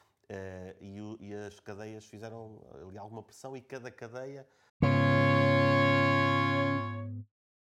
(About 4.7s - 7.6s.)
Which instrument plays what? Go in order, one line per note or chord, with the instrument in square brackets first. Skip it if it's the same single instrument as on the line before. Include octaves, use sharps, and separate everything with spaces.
[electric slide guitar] G#2 B3 [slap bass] C#3 [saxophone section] C#4 F4 C#5